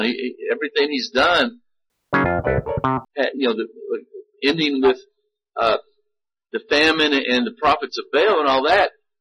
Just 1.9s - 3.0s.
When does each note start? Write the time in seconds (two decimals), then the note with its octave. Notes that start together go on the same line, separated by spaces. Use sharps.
2.13 C#3 F#3 A#3 C#4 D#4 G#4
2.25 F2 F4 G#5
2.44 C2 A4 B4 D5 F#5
2.66 A4 A#4 C#5 D5
2.84 C3